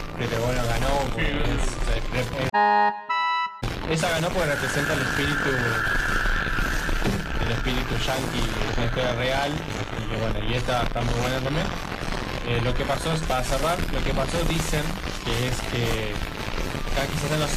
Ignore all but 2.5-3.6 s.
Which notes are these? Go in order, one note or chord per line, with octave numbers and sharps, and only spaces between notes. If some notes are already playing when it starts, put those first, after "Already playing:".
G#3 G#5 A#5
B5 E6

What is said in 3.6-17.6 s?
es- esa ganó porque representa el espíritu el espíritu yankee, es una historia real, y bueno, y esta está muy buena también. Eh, lo que pasó es, para cerrar, lo que pasó dicen que es que cada que se hacen los